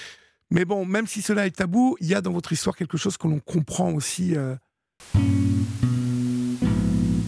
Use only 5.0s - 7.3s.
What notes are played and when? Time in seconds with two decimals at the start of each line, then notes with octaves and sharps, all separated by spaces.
5.14 G2 A#2 A#3 C#4
5.82 B2
6.62 A#1 G#2 F3 B3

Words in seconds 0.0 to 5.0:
Mais bon, même si cela est tabou, il y a dans votre histoire quelque chose que l'on comprend aussi